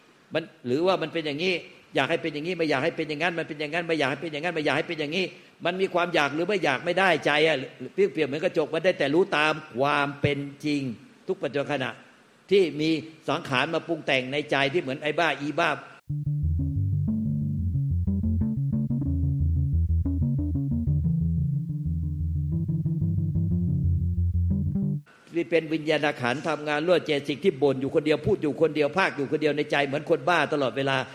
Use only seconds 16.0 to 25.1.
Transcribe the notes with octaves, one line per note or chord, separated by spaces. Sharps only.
D3
D3
E2
D3 C#4
G2
D3
G2 A3
D3
G2
F2
C#3
F2
F2 G3
F2 A3
C#3 A3
C#3
C#3 A3
C#3 A#3
D4
E2 C#4
C#3
E2
C#3
E2
E2
E2 C#4
C#3 A#3
E2 D4
C#3 C#4
E2 A#3
E2 D3
C#3 E3
E2
C#3
D3
D3
E2
D3
E2
D3
G2 E3
D3 E3
D3 E3
G2 E3
D3 E3
G2 E3
F2 F3
C#3
F2
F2
F2
F2
D3 G3
G2
G3
D3